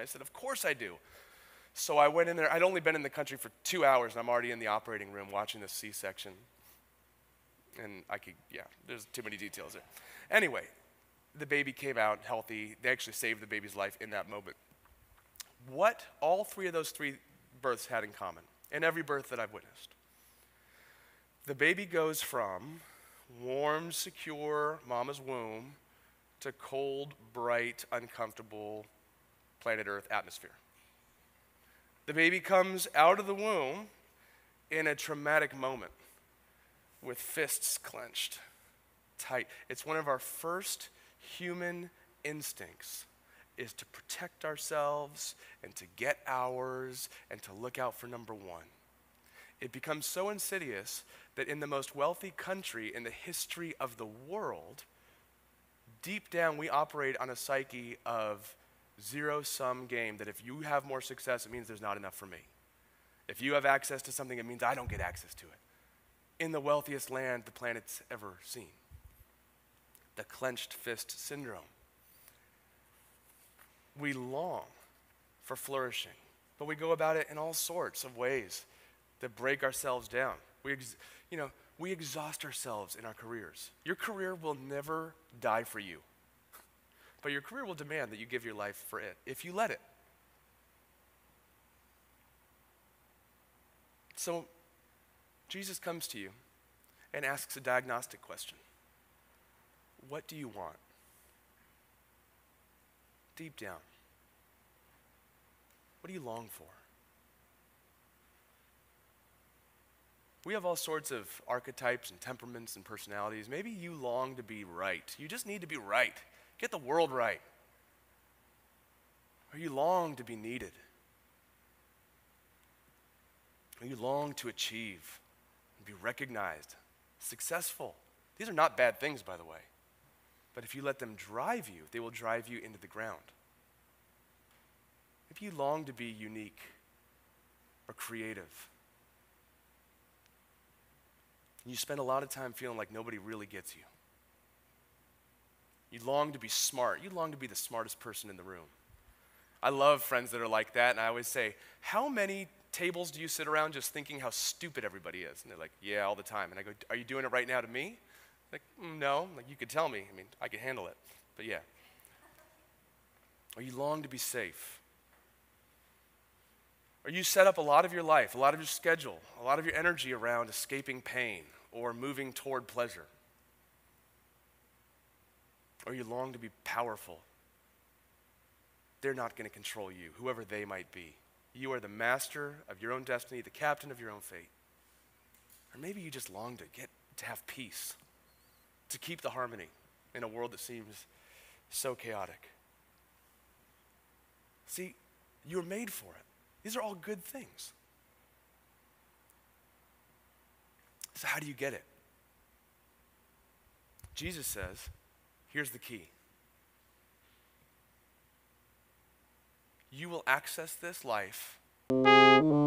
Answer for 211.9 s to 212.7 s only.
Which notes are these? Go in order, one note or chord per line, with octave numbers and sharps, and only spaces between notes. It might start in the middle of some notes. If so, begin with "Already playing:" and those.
Already playing: C3
G#4
D#3
D3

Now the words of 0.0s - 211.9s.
I said, Of course I do. So I went in there. I'd only been in the country for two hours and I'm already in the operating room watching the C section. And I could, yeah, there's too many details there. Anyway, the baby came out healthy. They actually saved the baby's life in that moment what all three of those three births had in common, in every birth that I've witnessed. The baby goes from warm, secure mama's womb to cold, bright, uncomfortable planet Earth atmosphere. The baby comes out of the womb in a traumatic moment with fists clenched tight. It's one of our first human instincts is to protect ourselves and to get ours and to look out for number one. It becomes so insidious that in the most wealthy country in the history of the world, deep down we operate on a psyche of zero sum game that if you have more success, it means there's not enough for me. If you have access to something, it means I don't get access to it. In the wealthiest land the planet's ever seen. The clenched fist syndrome we long for flourishing, but we go about it in all sorts of ways that break ourselves down. We, ex- you know, we exhaust ourselves in our careers. Your career will never die for you, but your career will demand that you give your life for it if you let it. So, Jesus comes to you and asks a diagnostic question What do you want? Deep down? What do you long for? We have all sorts of archetypes and temperaments and personalities. Maybe you long to be right. You just need to be right. Get the world right. Or you long to be needed. Or you long to achieve and be recognized, successful. These are not bad things, by the way. But if you let them drive you, they will drive you into the ground. If you long to be unique or creative, and you spend a lot of time feeling like nobody really gets you. You long to be smart. You long to be the smartest person in the room. I love friends that are like that, and I always say, How many tables do you sit around just thinking how stupid everybody is? And they're like, Yeah, all the time. And I go, Are you doing it right now to me? Like, mm, no, like you could tell me. I mean, I could handle it. But yeah. Or you long to be safe. Or you set up a lot of your life, a lot of your schedule, a lot of your energy around escaping pain or moving toward pleasure. Or you long to be powerful. They're not going to control you, whoever they might be. You are the master of your own destiny, the captain of your own fate. Or maybe you just long to get to have peace to keep the harmony in a world that seems so chaotic. See, you're made for it. These are all good things. So, how do you get it? Jesus says, here's the key. You will access this life